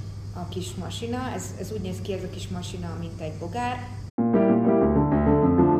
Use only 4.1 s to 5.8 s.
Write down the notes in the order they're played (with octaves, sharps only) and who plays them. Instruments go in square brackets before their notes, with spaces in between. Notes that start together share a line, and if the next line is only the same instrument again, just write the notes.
[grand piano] A#2
G3 A#3 E4 G4
A#2
G3 A#3 E4 G4
D2
D3 A3
D2
D3 A3
F2
D3 F3 A3 D4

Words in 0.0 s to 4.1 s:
a kis masina. Ez, ez úgy néz ki, ez a kis masina, mint egy bogár.